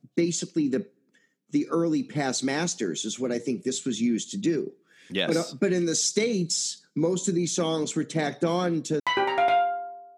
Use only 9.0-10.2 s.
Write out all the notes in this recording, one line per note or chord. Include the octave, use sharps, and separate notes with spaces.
B5
G4
A#5
F5
F5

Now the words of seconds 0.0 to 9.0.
basically the the early past masters is what I think this was used to do. yes But, uh, but in the states, most of these songs were tacked on to